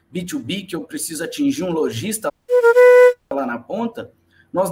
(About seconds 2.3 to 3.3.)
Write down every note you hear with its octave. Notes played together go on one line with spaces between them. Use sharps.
B4
A#4
B4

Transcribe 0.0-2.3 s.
B2B, que eu preciso atingir um lojista